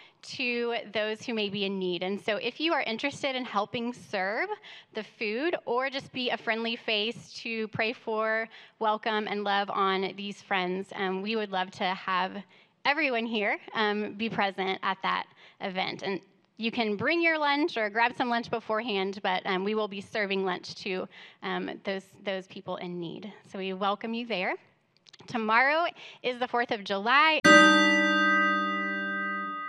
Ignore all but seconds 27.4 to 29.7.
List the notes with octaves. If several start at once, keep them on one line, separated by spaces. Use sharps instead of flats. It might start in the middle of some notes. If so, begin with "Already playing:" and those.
G3 D4 D#4 D#6 G6 B6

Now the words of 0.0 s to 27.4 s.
to those who may be in need. And so, if you are interested in helping serve the food or just be a friendly face to pray for, welcome, and love on these friends, um, we would love to have everyone here um, be present at that event. And you can bring your lunch or grab some lunch beforehand, but um, we will be serving lunch to um, those, those people in need. So we welcome you there. Tomorrow is the 4th of July.